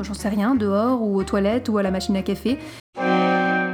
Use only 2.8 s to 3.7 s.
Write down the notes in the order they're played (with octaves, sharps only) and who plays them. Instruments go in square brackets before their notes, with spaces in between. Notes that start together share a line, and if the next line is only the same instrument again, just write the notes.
[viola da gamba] F#3 C4 D#4 [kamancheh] C5 D5 [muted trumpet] G5